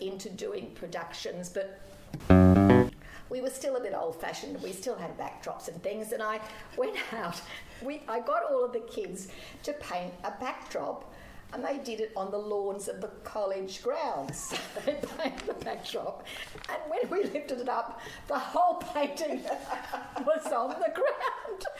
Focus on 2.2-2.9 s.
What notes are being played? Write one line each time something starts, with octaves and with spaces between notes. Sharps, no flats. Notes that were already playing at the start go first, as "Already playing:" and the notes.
F#2
G2
B2